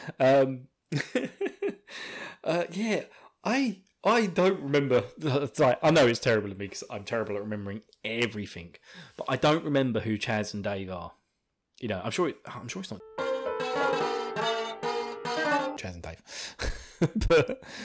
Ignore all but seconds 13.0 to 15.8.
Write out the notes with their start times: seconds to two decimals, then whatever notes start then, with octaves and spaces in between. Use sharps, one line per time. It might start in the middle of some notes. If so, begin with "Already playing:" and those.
Already playing: A4
13.18 C4 A#4 C5
13.46 A4 B4
13.60 B3
13.73 C#4 A#4
13.80 B4
13.83 C4
13.87 G#4 A#4
13.93 B3
14.00 A#3 G4 A4
14.36 G#3
14.41 A3
14.83 A#3 G#4 A#4
15.25 A#3
15.37 D#4
15.45 D4
15.51 C#4
15.59 C4